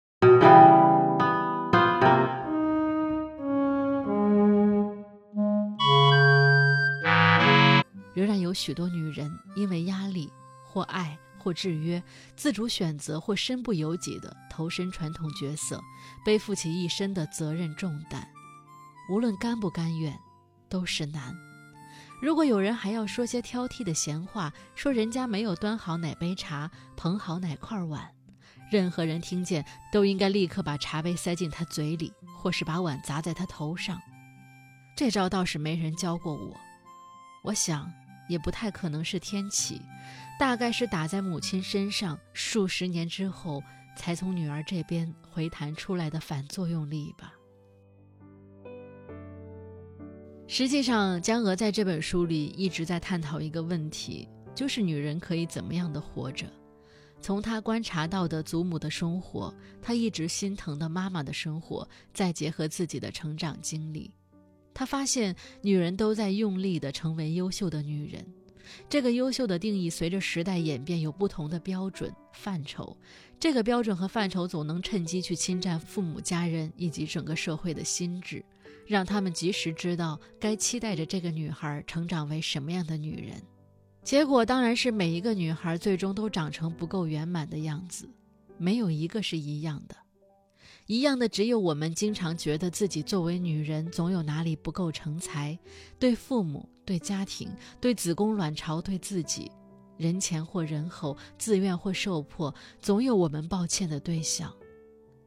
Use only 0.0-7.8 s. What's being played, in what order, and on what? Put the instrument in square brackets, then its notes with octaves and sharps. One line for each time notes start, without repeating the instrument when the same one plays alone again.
[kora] B2
C#3 E3 G3 B3
B3
B3 F4 C5
C3 A#3
[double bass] D#4
C#4
G#3
[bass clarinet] G#3
[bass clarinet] C#3 [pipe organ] B5 C#6
[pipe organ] G6
G#2 E3
[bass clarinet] C#3 [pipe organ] F#3 A#3 E4